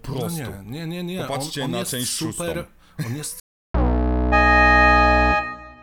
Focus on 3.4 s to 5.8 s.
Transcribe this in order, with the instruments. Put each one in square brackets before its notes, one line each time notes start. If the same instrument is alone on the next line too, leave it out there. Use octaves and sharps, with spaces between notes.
[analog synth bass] B1
[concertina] D#5 G#5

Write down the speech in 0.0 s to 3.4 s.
prostu. No nie, nie, nie, nie. Popatrzcie on, on na część super, szóstą. On jest